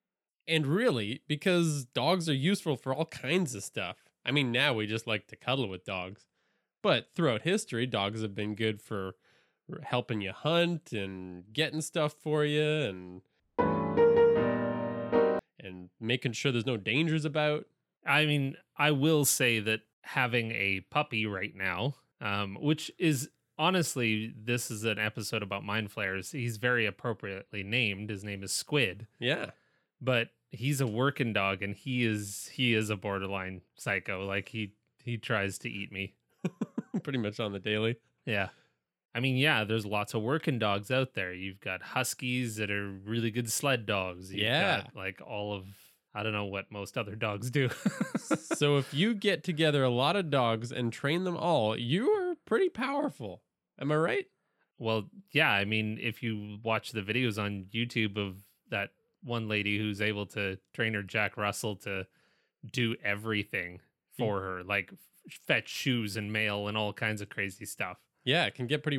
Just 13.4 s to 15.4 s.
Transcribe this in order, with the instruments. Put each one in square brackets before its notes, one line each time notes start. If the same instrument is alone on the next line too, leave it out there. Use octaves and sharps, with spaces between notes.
[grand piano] G2 E3 A3 C#4 F4 [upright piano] B4
[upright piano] A#4
A#4
[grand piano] A#2 G3 B3 D#4
[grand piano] G3 C4 D#4 F#4 [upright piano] A#4